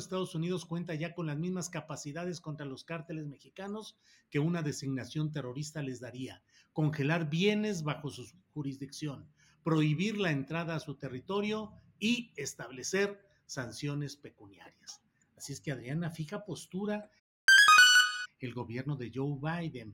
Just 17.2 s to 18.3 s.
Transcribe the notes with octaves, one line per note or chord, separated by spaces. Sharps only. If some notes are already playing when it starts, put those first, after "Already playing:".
G6
G#6
D#6
F#6